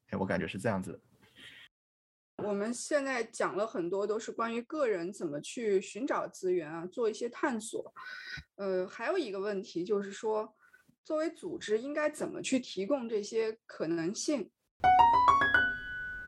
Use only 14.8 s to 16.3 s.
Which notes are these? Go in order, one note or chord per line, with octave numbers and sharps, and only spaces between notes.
F#5
A#5
B5
C#6
G#6
F#6